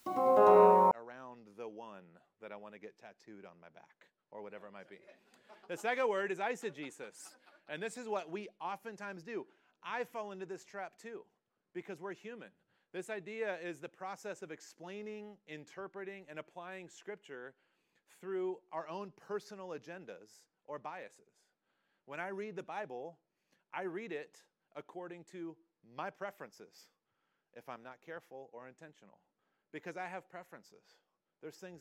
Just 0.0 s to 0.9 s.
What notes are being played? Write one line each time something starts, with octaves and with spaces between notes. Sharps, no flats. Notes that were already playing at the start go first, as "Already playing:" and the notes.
F#4
C4
C4
G#3
F#3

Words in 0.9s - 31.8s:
around the one that I want to get tattooed on my back or whatever it might be. The second word is eisegesis. And this is what we oftentimes do. I fall into this trap too because we're human. This idea is the process of explaining, interpreting, and applying scripture through our own personal agendas or biases. When I read the Bible, I read it according to my preferences if I'm not careful or intentional because I have preferences. There's things